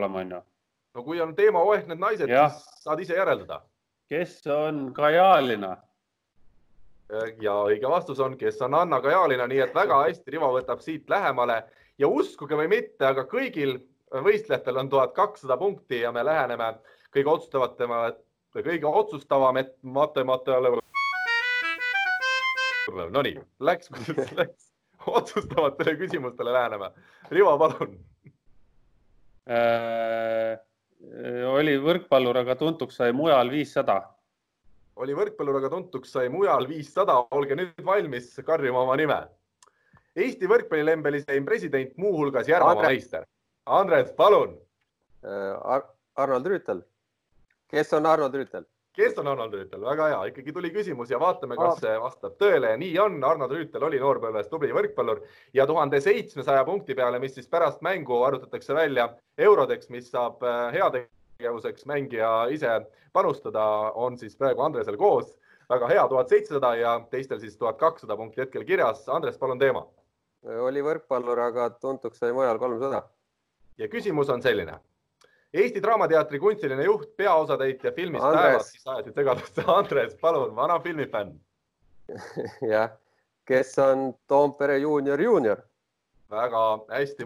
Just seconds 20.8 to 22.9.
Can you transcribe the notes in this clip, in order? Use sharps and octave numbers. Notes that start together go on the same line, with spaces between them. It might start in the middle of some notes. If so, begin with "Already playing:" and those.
C#6
F#5
A#4
B4
E4
B4
G5
F#5
C5
C6
C5
B4